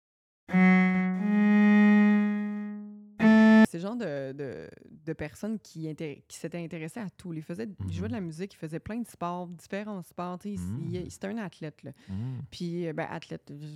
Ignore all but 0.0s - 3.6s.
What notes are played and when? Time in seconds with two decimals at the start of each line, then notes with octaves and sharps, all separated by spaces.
0.51 F#3
1.18 G#3
3.21 A3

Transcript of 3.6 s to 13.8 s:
C'est le genre de, de, de personne qui, inté- qui s'était intéressé à tout. Il, faisait, il jouait de la musique, il faisait plein de sports, différents sports. Mhm. C'était un athlète. Là. Mm. Puis, euh, ben, athlète,